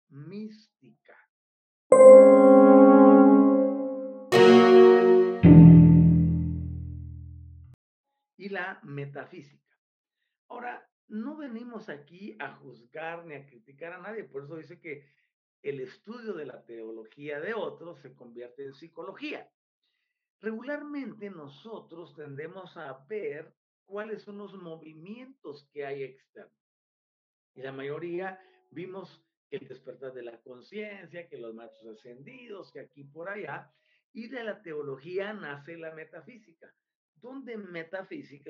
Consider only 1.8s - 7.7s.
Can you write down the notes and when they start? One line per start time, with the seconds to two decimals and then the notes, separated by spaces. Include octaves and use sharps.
1.92 G#3 C4 C#4 C5
4.32 F#3 A#3 F#4
5.43 E1 E3 D4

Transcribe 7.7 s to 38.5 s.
y la metafísica. Ahora, no venimos aquí a juzgar ni a criticar a nadie, por eso dice que el estudio de la teología de otros se convierte en psicología. Regularmente nosotros tendemos a ver cuáles son los movimientos que hay externos. Y la mayoría vimos el despertar de la conciencia, que los machos ascendidos, que aquí por allá, y de la teología nace la metafísica, donde metafísica